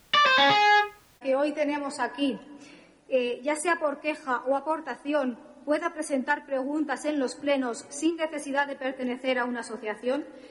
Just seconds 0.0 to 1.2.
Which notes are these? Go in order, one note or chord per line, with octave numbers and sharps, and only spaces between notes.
D5
C5
C#4
G#4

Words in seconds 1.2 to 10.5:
que hoy tenemos aquí, eh, ya sea por queja o aportación, pueda presentar preguntas en los plenos sin necesidad de pertenecer a una asociación